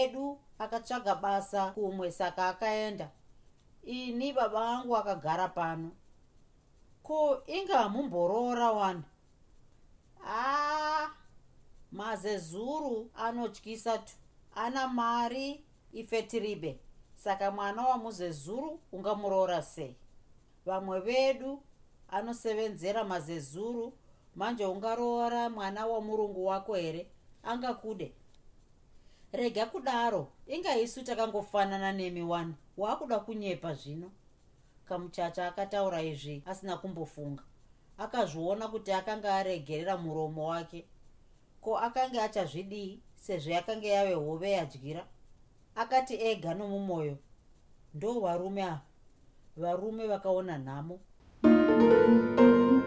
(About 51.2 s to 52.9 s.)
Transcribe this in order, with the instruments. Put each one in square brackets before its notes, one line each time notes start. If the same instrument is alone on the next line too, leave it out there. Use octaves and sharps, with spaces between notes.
[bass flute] A#3 [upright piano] D#4 F4
[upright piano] A4
[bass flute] A#3
[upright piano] A#4
A4 B4
[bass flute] A#3
[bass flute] B3 [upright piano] A#4 C5
[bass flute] C4